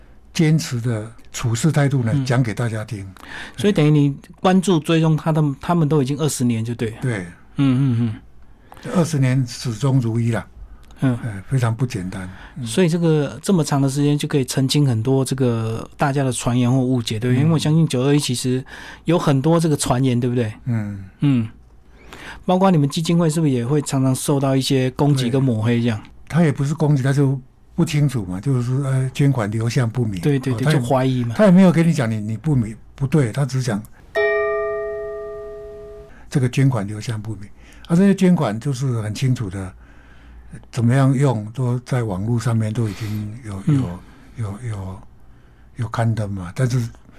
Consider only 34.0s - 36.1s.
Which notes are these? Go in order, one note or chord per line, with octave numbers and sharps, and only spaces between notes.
G#4 E5 A#6